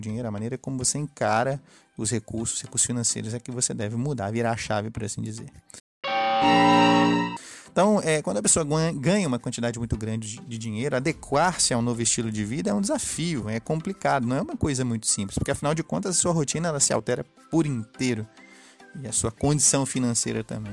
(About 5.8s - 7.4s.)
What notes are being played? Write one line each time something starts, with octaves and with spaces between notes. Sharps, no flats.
C#5 G5
A#1 A#5 B5 E6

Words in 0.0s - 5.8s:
dinheiro, a maneira como você encara os recursos, recursos financeiros é que você deve mudar, virar a chave, por assim dizer.